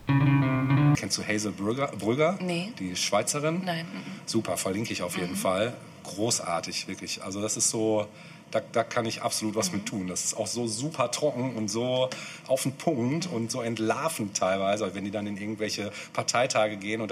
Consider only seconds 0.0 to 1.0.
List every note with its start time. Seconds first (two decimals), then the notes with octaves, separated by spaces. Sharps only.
0.09 C#3
0.21 D3
0.26 C#3
0.42 C3
0.70 C#3
0.77 D3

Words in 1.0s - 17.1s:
Kennst du Hazel Brügger? Brügger? Mhm. Nee. Die Schweizerin? Nein, mhm. Super, verlinke ich auf jeden Fall. Großartig, wirklich. Also das ist so, da, da kann ich absolut was Mhm. mit tun. Das ist auch so super trocken und so auf den Punkt und so entlarvend teilweise, wenn die dann in irgendwelche Parteitage gehen und